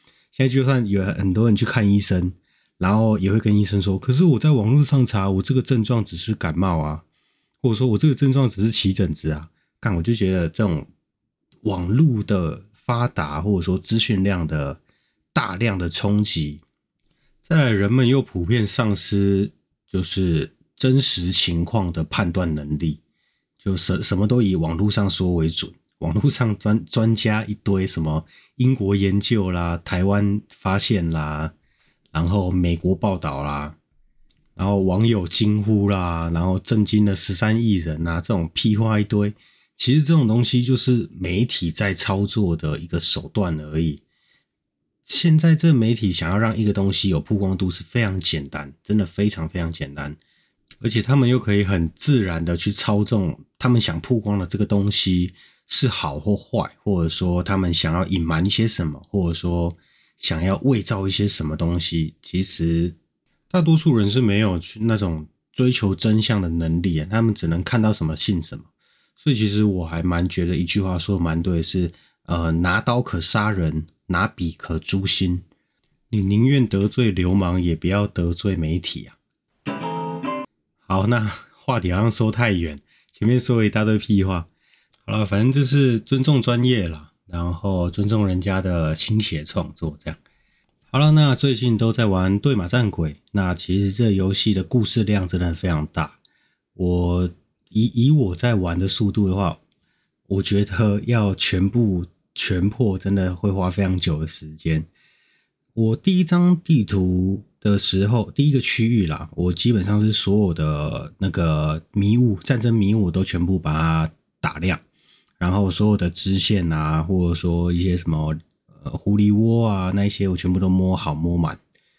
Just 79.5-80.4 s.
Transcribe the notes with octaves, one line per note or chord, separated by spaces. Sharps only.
D3 G#3 C#4 E4 G4 B4
D2 E3 C4 G#4 A4 A#5
C4 D4 E4 G4 D5 C6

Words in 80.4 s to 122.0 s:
好，那话题好像说太远，前面说了一大堆屁话。好了，反正就是尊重专业啦，然后尊重人家的心血创作，这样。好了，那最近都在玩《对马战鬼》。那其实这游戏的故事量真的非常大。我以以我在玩的速度的话，我觉得要全部全破，真的会花非常久的时间。我第一张地图的时候，第一个区域啦，我基本上是所有的那个迷雾、战争迷雾都全部把它打亮，然后所有的支线啊，或者说一些什么。狐狸窝啊，那些我全部都摸好摸满，